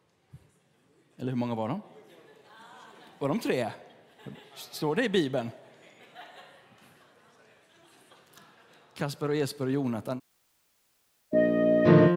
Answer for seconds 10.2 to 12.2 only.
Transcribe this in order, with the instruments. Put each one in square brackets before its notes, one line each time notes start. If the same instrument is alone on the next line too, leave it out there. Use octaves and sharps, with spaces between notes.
[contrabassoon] A#1 [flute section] D#5
[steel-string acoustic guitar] A2 D3 D#3 [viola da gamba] F3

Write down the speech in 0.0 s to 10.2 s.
Eller hur många var de? Var de tre? Står det i Bibeln? Kasper och Jesper och Jonathan.